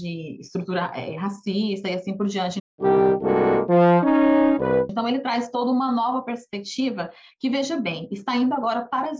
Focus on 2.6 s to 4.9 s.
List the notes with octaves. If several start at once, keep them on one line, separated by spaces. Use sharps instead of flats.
C2 D3 D#3 G3 G4
C2 G2 G#3 A#3 F#4 A4
F3
C#4 D#4
C2 B4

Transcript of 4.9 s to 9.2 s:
Então, ele traz toda uma nova perspectiva que, veja bem, está indo agora para as